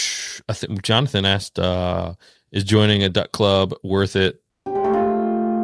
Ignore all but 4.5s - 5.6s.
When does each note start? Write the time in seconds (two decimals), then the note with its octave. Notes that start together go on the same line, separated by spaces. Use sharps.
4.66 G4
4.75 G#3
4.84 A3
4.93 F4